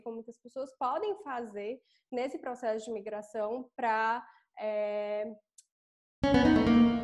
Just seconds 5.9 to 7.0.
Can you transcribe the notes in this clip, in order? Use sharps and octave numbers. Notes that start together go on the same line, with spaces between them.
C#4
B3
D#4
A3
A#3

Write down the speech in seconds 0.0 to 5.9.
como que as pessoas podem fazer nesse processo de migração para é,